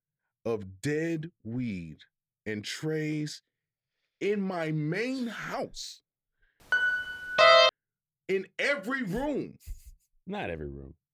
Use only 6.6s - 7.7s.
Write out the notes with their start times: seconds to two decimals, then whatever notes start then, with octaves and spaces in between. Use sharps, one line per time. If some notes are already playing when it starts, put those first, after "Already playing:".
6.72 F#6
7.39 C5 D#5 E5